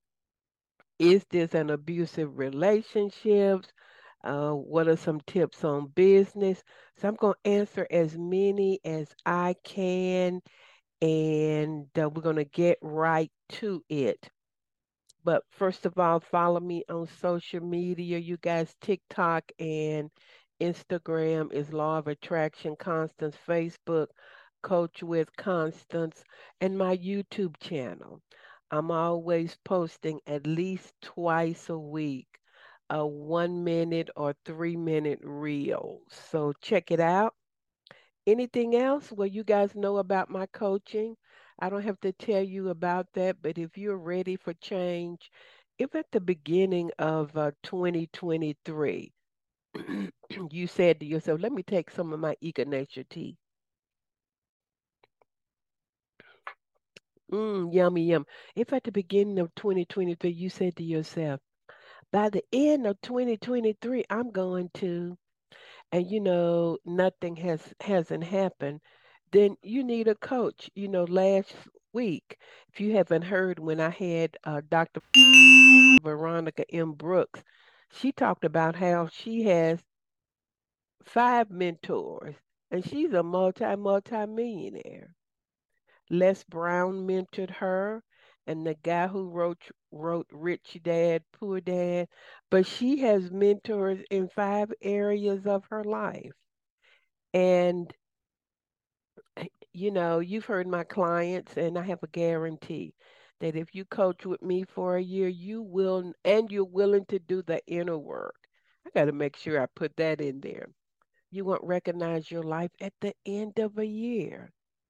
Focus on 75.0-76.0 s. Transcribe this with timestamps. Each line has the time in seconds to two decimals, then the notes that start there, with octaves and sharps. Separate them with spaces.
75.14 C4 F7
75.34 E7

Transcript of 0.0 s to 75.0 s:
is this an abusive relationship? Uh, what are some tips on business? So I'm going to answer as many as I can, and uh, we're going to get right to it. But first of all, follow me on social media. You guys, TikTok and Instagram is Law of Attraction Constance, Facebook, Coach with Constance, and my YouTube channel. I'm always posting at least twice a week a one minute or three minute reel. So check it out. Anything else? Well, you guys know about my coaching. I don't have to tell you about that, but if you're ready for change, if at the beginning of uh, 2023, you said to yourself, let me take some of my Echinacea tea Mm, yummy, yum. If at the beginning of 2023 you said to yourself, by the end of 2023, I'm going to, and you know, nothing has hasn't happened, then you need a coach. You know, last week, if you haven't heard when I had uh, Dr.